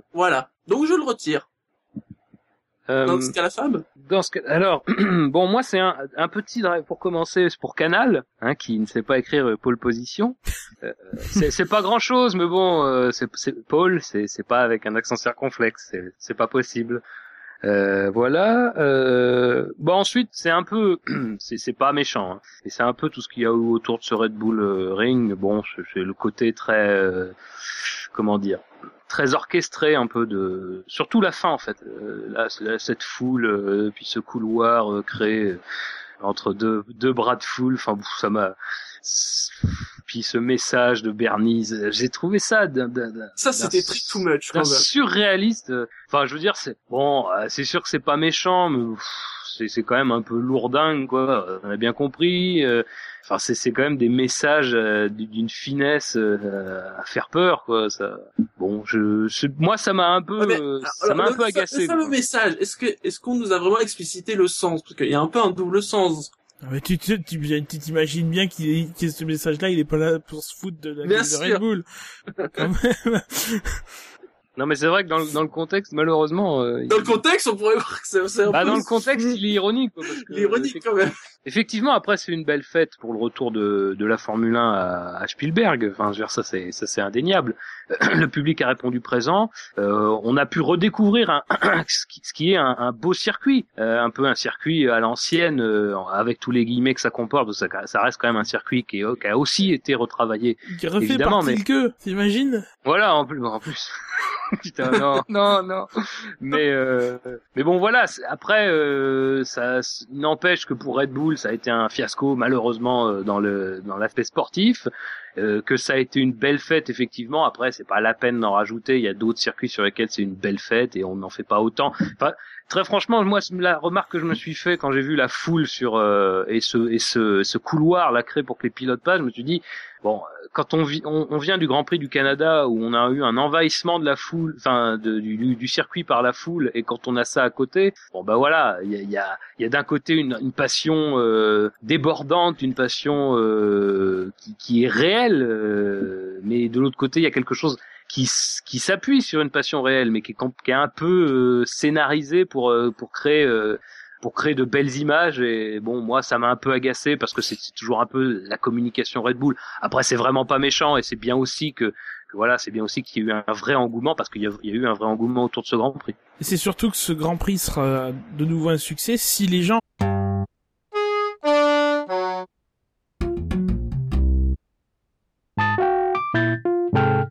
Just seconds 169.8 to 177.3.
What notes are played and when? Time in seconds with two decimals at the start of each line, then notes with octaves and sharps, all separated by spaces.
170.01 G2
170.95 G#4
171.45 D4
172.10 F#3
173.21 F4
173.37 E2
173.51 F#3
173.68 A#1
173.92 C3
174.12 C2 E4
175.57 G#2 A5 D#6 A6
175.78 F#4 F5 G5
176.15 D6
176.34 A#2 E4 G6 A6
176.65 F4
176.93 G#2 C3 G#4 A4 G5 F6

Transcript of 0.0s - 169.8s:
Voilà. Donc je le retire. Euh, Dans ce cas, la Fab Dans ce cas, alors bon, moi c'est un, un petit drive pour commencer, c'est pour Canal, hein, qui ne sait pas écrire euh, pole position. Euh, c'est c'est pas grand chose, mais bon, euh, c'est Paul, c'est pas avec un accent circonflexe, c'est pas possible. Euh, voilà. Euh, bon ensuite c'est un peu, c'est pas méchant, hein, et c'est un peu tout ce qu'il y a autour de ce Red Bull euh, Ring. Bon, c'est le côté très, euh, comment dire, très orchestré un peu de surtout la fin en fait. Euh, là, cette foule euh, puis ce couloir euh, créé euh, entre deux deux bras de foule. Enfin ça m'a puis ce message de Bernise j'ai trouvé ça d'un d'un- d'un- Ça, c'était très too much quand même. surréaliste enfin je veux dire c'est bon euh, c'est sûr que c'est pas méchant mais c'est c'est quand même un peu lourdingue quoi Euh, on a bien compris euh, enfin c'est c'est quand même des messages d'une finesse à faire peur quoi ça bon je c'est- moi ça m'a un peu alors, ça m'a un peu agacé Le quoi. message, est-ce que est-ce qu'on nous a vraiment explicité le sens? Parce qu'il y a un peu un double sens. Mais tu tu tu tu t'imagines bien qu'il est- que ce message-là, il est pas là pour se foutre de la Bien de. Red Bull. Quand même. non mais c'est vrai que dans le, dans le contexte malheureusement euh, il- Dans le contexte, on pourrait voir que c'est c'est un bah, peu dans le contexte il est ironique quoi, parce que, l'ironique quand même. Effectivement, après c'est une belle fête pour le retour de, de la Formule 1 à, à Spielberg. Enfin, je veux dire, ça c'est ça c'est indéniable. Le public a répondu présent. Euh, on a pu redécouvrir un, ce, qui, est un, un beau circuit, Euh, un peu un circuit à l'ancienne, euh, avec tous les guillemets que ça comporte. que Ça, ça reste quand même un circuit qui, est- qui a aussi été retravaillé. Qui refait Évidemment, mais- Tilke, t'imagines? Voilà, en plus, en plus. Putain, non, non, non. Mais euh, mais bon, voilà. Après, euh, ça n'empêche que pour Red Bull, ça a été un fiasco malheureusement euh, dans le dans l'aspect sportif. Euh, que ça a été une belle fête effectivement. Après, c'est pas la peine d'en rajouter. Il y a d'autres circuits sur lesquels c'est une belle fête et on n'en fait pas autant. Enfin, très franchement, moi, la remarque que je me suis fait quand j'ai vu la foule sur euh, et ce et ce ce couloir là créé pour que les pilotes passent, je me suis dit bon, quand on, vi- on, vient du Grand Prix du Canada où on a eu un envahissement de la foule, enfin du, du, circuit par la foule, et quand on a ça à côté, bon bah voilà, il y a, y y a d'un côté une, une passion euh, débordante, une passion euh, qui, qui est réelle, euh, mais de l'autre côté il y a quelque chose qui, s'appuie sur une passion réelle, mais qui est, un peu euh, scénarisé pour euh, créer euh, pour créer de belles images. Et bon moi ça m'a un peu agacé parce que c'est toujours un peu la communication Red Bull. Après c'est vraiment pas méchant et c'est bien aussi que voilà, c'est bien aussi qu'il y ait eu un vrai engouement parce qu'il y, a il y a eu un vrai engouement autour de ce Grand Prix. Et c'est surtout que ce Grand Prix sera de nouveau un succès si les gens